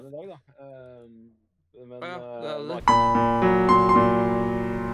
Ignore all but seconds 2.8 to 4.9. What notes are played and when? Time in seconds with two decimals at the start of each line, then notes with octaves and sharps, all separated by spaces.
2.88 A#2 B5
3.15 A#2
3.42 F#3
3.69 A#2 C6
3.89 C6
3.96 A#2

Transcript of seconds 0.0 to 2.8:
i dag, da. Eh, men ja, eh, det det.